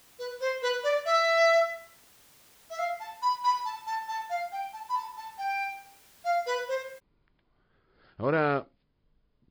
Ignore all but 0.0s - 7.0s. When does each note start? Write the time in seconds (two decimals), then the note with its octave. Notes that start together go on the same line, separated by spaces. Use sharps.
0.19 B4
0.40 C5
0.62 B4
0.83 D5
1.05 E5
2.70 E5
2.78 F5
3.00 A5
3.22 B5
3.44 B5
3.65 A5
3.86 A5
4.08 A5
4.29 F5
4.52 G5
4.73 A5
4.89 B5
4.95 A5
5.17 A5
5.38 G5
6.24 F5
6.46 B4
6.68 C5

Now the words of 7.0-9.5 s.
Ahora,